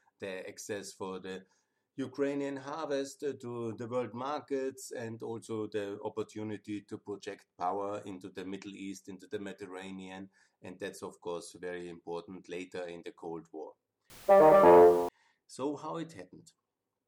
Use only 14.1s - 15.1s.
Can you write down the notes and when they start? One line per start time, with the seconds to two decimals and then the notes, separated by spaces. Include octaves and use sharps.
14.29 G3
14.40 D#3
14.52 G3
14.63 F2